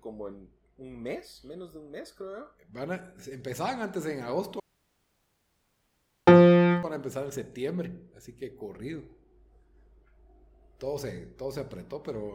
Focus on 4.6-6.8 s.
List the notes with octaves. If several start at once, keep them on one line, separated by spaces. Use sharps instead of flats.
F3